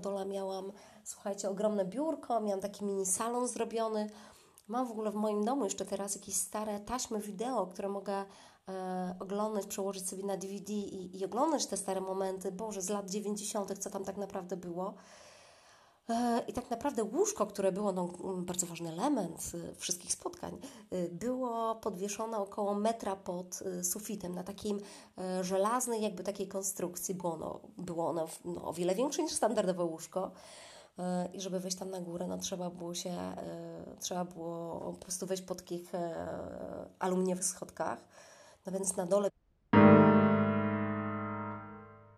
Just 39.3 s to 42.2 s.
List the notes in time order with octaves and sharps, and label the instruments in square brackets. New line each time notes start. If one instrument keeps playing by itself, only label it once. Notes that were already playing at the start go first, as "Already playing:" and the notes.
[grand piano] G#2 D#3 G3 A3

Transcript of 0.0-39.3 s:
dole miałam, słuchajcie, ogromne biurko, miałam taki mini salon zrobiony. Mam w ogóle w moim domu jeszcze teraz jakieś stare taśmy wideo, które mogę e, oglądać, przełożyć sobie na DVD i, i oglądać te stare momenty, Boże, z lat 90., co tam tak naprawdę było. E, I tak naprawdę łóżko, które było no, bardzo ważny element e, wszystkich spotkań, e, było podwieszone około metra pod sufitem, na takim żelaznej jakby takiej konstrukcji. Było ono, było ono no, o wiele większe niż standardowe łóżko. I żeby wejść tam na górę, no trzeba było się, trzeba było po prostu wejść po takich aluminiowych schodkach. No więc na dole